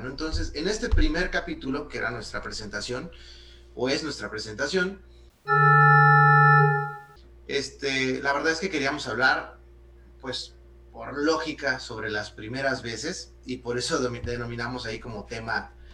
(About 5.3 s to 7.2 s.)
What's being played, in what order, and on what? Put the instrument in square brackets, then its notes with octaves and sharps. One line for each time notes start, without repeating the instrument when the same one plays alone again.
[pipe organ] D3 G#4 G#5 E6 F6 A6